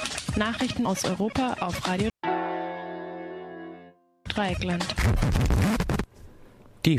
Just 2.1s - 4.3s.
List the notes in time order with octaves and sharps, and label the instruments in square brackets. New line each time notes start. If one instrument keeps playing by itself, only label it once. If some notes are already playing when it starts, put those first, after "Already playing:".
[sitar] F2 [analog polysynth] E4 F#4 [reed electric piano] F#5 A5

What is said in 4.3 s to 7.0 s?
Dreieckland. Die